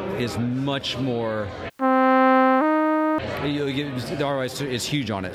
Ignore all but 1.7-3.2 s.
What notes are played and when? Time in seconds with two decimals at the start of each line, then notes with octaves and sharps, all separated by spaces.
1.82 C4
2.61 D#4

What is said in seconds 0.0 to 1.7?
is much more.